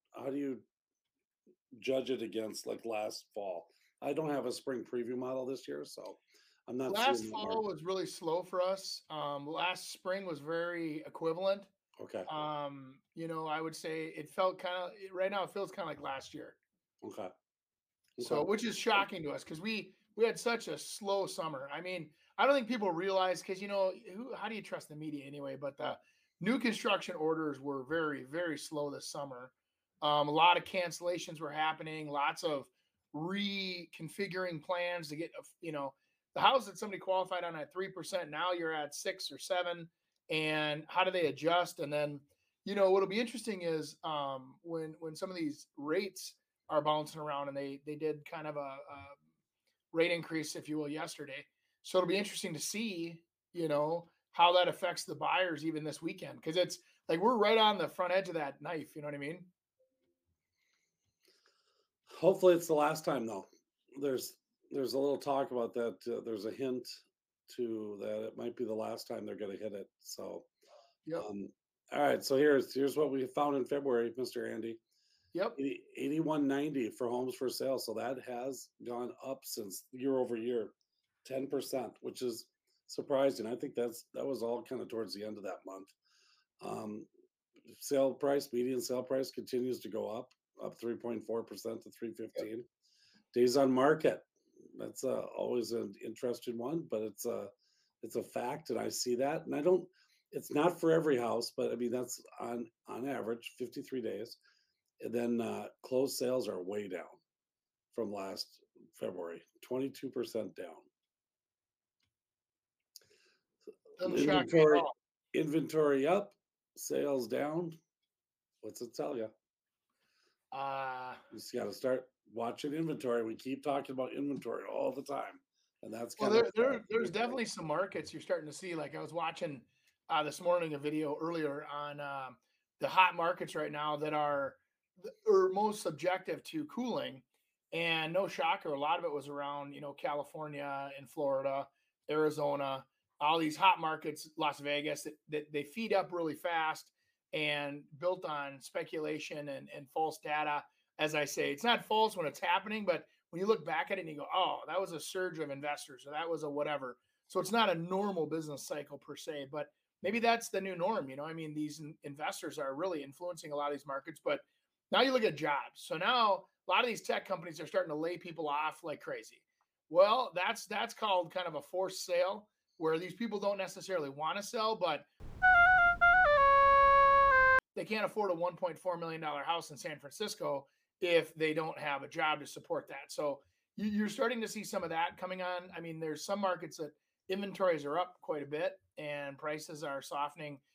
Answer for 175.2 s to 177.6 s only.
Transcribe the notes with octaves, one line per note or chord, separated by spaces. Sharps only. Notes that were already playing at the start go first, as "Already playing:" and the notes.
F#5
F5
F#5
F5
F5
F#5
D5
C#5
C5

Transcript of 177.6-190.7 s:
they can't afford a 1.4 million dollar house in San Francisco if they don't have a job to support that. So you, you're starting to see some of that coming on. I mean, there's some markets that inventories are up quite a bit and prices are softening